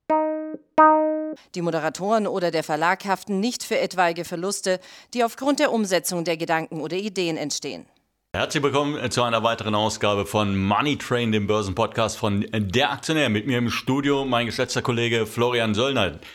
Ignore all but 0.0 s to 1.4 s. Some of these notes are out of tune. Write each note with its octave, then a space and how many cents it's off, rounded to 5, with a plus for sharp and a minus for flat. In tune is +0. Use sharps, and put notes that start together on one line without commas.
D#4 +0
D#4 -5